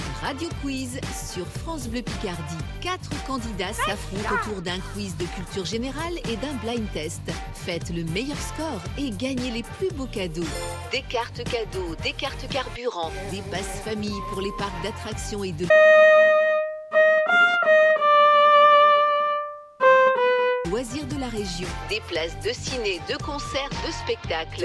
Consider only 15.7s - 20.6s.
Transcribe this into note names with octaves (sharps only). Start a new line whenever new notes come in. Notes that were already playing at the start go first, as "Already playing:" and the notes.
Already playing: D#5
D#5
F5
D#5
D5
C5
B4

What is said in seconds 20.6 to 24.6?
loisirs de la région, des places de ciné, de concerts, de spectacles.